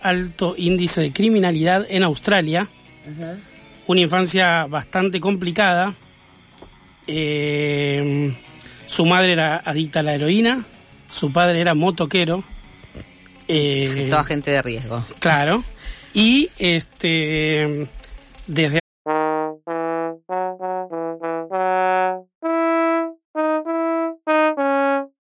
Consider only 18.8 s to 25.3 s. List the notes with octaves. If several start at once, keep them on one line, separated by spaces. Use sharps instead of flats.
D#3
E3
F#3
F#3
E3
E3
F#3
E4
D#4
E4
D#4
C#4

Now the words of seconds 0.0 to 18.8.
alto índice de criminalidad en Australia. Una infancia bastante complicada. Eh, su madre era adicta a la heroína. Su padre era motoquero. Eh, Toda gente de riesgo. Claro. Y este desde